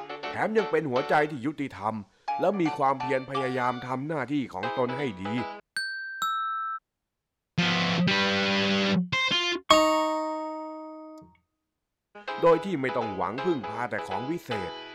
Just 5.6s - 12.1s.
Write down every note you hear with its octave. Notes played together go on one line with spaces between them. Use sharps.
G6
E6
F3 B3
G3 B4
C5
F4
D#4 A#5 C#6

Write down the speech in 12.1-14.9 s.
โดยที่ไม่ต้องหวังพึ่งพาแต่ของวิเศษ